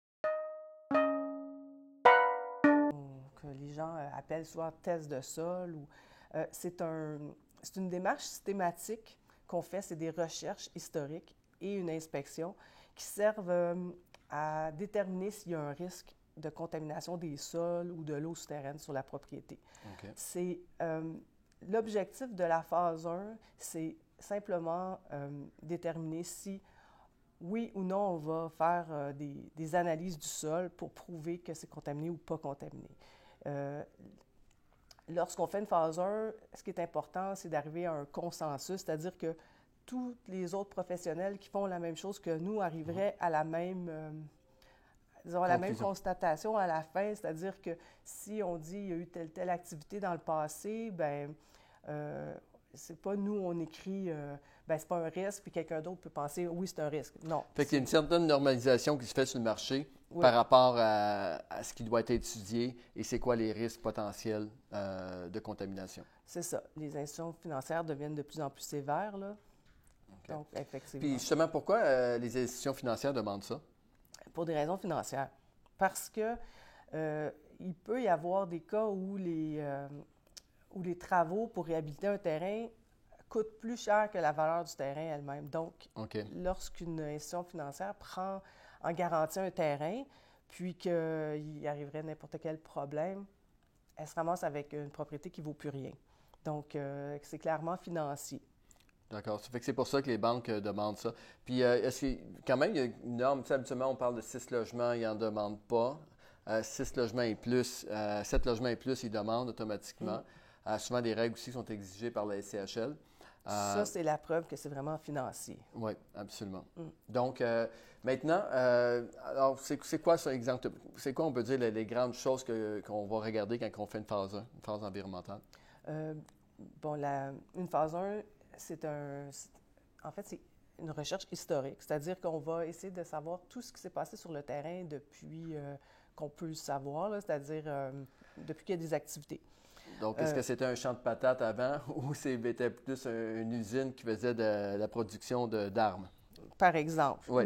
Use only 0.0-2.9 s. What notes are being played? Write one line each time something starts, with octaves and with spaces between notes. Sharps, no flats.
D#5
C#4 D#5
B4 D5 F5 F#5 A#5 B5
D4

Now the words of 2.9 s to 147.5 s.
que les gens euh, appellent soit test de sol. ou euh, c'est, un, c'est une démarche systématique qu'on fait, c'est des recherches historiques et une inspection qui servent à déterminer s'il y a un risque de contamination des sols ou de l'eau souterraine sur la propriété. C'est euh, l'objectif de la phase 1, c'est simplement euh, déterminer si oui ou non on va faire euh, des, analyses du sol pour prouver que c'est contaminé ou pas contaminé. Lorsqu'on fait une phase 1, ce qui est important, c'est d'arriver à un consensus, c'est-à-dire que tous les autres professionnels qui font la même chose que nous arriveraient à la même disons, la même constatation à la fin, c'est-à-dire que si on dit qu'il y a eu telle telle activité dans le passé, ben euh, c'est pas nous, on écrit, euh, ben c'est pas un risque, puis quelqu'un d'autre peut penser, oui, c'est un risque. Non. Fait qu'il y a une certaine normalisation qui se fait sur le marché par rapport à, ce qui doit être étudié et c'est quoi les risques potentiels euh, de contamination. C'est ça. Les institutions financières deviennent de plus en plus sévères, là. Donc, effectivement. Puis justement, pourquoi euh, les institutions financières demandent ça? Pour des raisons financières. Parce que euh, il peut y avoir des cas où les, euh, où les travaux pour réhabiliter un terrain coûtent plus cher que la valeur du terrain elle-même. Donc, lorsqu'une institution financière prend en garantie un terrain, puis qu'il arriverait n'importe quel problème, elle se ramasse avec une propriété qui ne vaut plus rien. Donc, euh, c'est clairement financier. D'accord. Ça fait que c'est pour ça que les banques euh, demandent ça. Puis, euh, est-ce que, quand même, il y a une norme, tu sais, habituellement, on parle de six logements, ils n'en demandent pas. Euh, six logements et plus, sept logements et plus, ils demandent automatiquement. Mm. souvent, des règles aussi sont exigées par la SCHL. ça, c'est la preuve que c'est vraiment financier. Oui, absolument. Mm. Donc, maintenant, alors, c'est quoi, ça, exemple? C'est quoi, on peut dire, les, grandes choses qu'on va regarder quand on fait une phase 1, une phase environnementale? bon, la, une phase 1, c'est un. En fait, c'est une recherche historique, c'est-à-dire qu'on va essayer de savoir tout ce qui s'est passé sur le terrain depuis euh, qu'on peut le savoir, c'est-à-dire euh, depuis qu'il y a des activités. Donc, est-ce que euh, c'était un champ de patates avant ou c'était plus une usine qui faisait de, la production d'armes? par exemple, Oui.